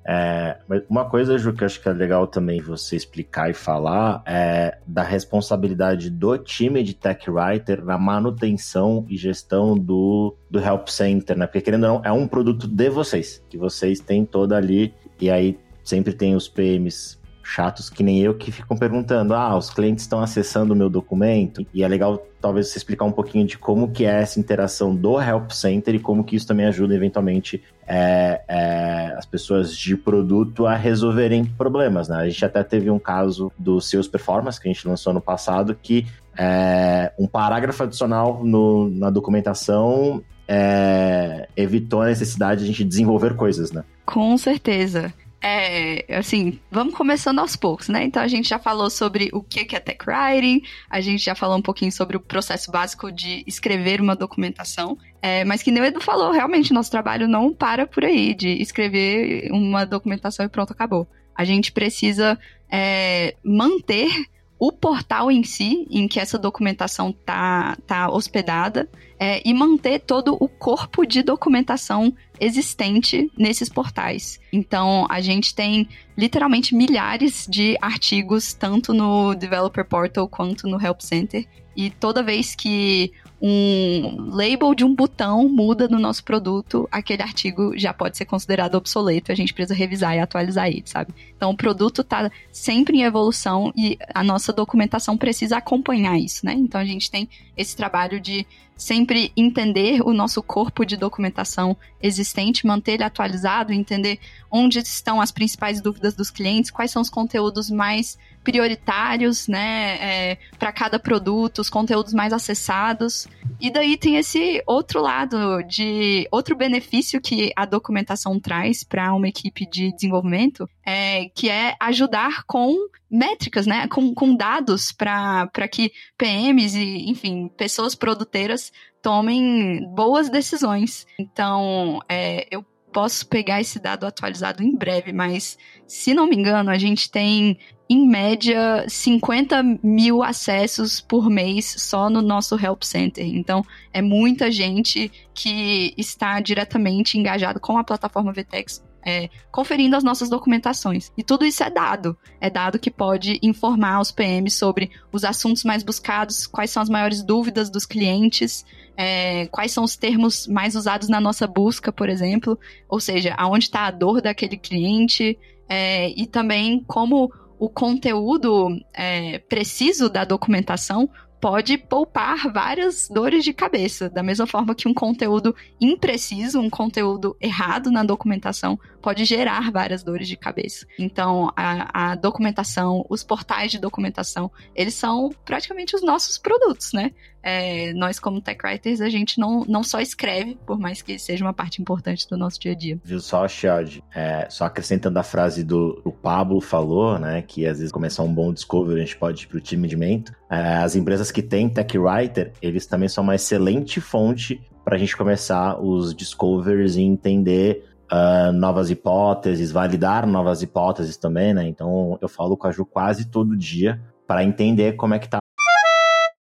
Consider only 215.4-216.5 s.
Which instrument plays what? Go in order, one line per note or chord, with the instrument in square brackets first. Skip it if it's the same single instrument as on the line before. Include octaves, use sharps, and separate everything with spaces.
[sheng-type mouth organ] D6
F5
G#5
E5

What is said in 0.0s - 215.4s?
É, uma coisa, Ju, que eu acho que é legal também você explicar e falar é da responsabilidade do time de Tech Writer na manutenção e gestão do, do Help Center, né? Porque querendo ou não, é um produto de vocês, que vocês têm toda ali, e aí sempre tem os PMs chatos que nem eu que ficam perguntando: ah, os clientes estão acessando o meu documento. E é legal talvez você explicar um pouquinho de como que é essa interação do Help Center e como que isso também ajuda eventualmente é, é, as pessoas de produto a resolverem problemas, né? A gente até teve um caso do Seus Performance que a gente lançou no passado que é, um parágrafo adicional no, na documentação é, evitou a necessidade de a gente desenvolver coisas, né? Com certeza é, assim, vamos começando aos poucos, né? Então a gente já falou sobre o que é tech writing, a gente já falou um pouquinho sobre o processo básico de escrever uma documentação, é, mas que nem o Edu falou, realmente nosso trabalho não para por aí de escrever uma documentação e pronto, acabou. A gente precisa é, manter o portal em si, em que essa documentação tá, tá hospedada, é, e manter todo o corpo de documentação existente nesses portais. Então, a gente tem literalmente milhares de artigos, tanto no Developer Portal quanto no Help Center, e toda vez que um label de um botão muda no nosso produto, aquele artigo já pode ser considerado obsoleto, a gente precisa revisar e atualizar ele, sabe? Então o produto está sempre em evolução e a nossa documentação precisa acompanhar isso, né? Então a gente tem esse trabalho de sempre entender o nosso corpo de documentação existente, manter ele atualizado, entender onde estão as principais dúvidas dos clientes, quais são os conteúdos mais prioritários, né, é, para cada produto, os conteúdos mais acessados. E daí tem esse outro lado de outro benefício que a documentação traz para uma equipe de desenvolvimento, é, que é ajudar com métricas, né, com, com dados para que PMs e, enfim, pessoas produteiras tomem boas decisões. Então, é, eu posso pegar esse dado atualizado em breve, mas se não me engano, a gente tem em média 50 mil acessos por mês só no nosso Help Center. Então, é muita gente que está diretamente engajado com a plataforma VTEX é, conferindo as nossas documentações. E tudo isso é dado. É dado que pode informar os PMs sobre os assuntos mais buscados, quais são as maiores dúvidas dos clientes, é, quais são os termos mais usados na nossa busca, por exemplo. Ou seja, aonde está a dor daquele cliente. É, e também como o conteúdo é, preciso da documentação pode poupar várias dores de cabeça, da mesma forma que um conteúdo impreciso, um conteúdo errado na documentação pode gerar várias dores de cabeça. Então, a, a documentação, os portais de documentação, eles são praticamente os nossos produtos, né? É, nós, como tech writers, a gente não, não só escreve, por mais que seja uma parte importante do nosso dia a dia. Viu só, Shield? É, só acrescentando a frase do o Pablo falou, né? Que às vezes começar um bom discovery, a gente pode ir para o time de mento. É, as empresas que têm tech writer, eles também são uma excelente fonte para a gente começar os discovers e entender uh, novas hipóteses, validar novas hipóteses também, né? Então eu falo com a Ju quase todo dia para entender como é que está